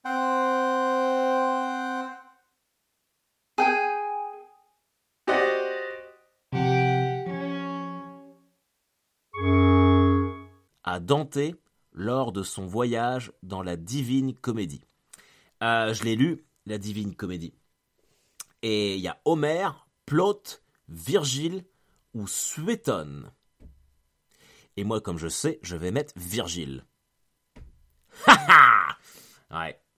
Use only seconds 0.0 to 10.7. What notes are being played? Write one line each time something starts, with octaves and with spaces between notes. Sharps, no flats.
C4 C5 F#5 G5
G#4 G5 G#5
F#4 G4 C5 D5 D#5 F#5
C3 F3 G4 F#5
F3 C#4
F#2 G#4 C#6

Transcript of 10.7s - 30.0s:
à Dante lors de son voyage dans la Divine Comédie? Euh, Je l'ai lu, la Divine Comédie. Et il y a Homère, Plaute, Virgile ou Suétone. Et moi, comme je sais, je vais mettre Virgile. ouais,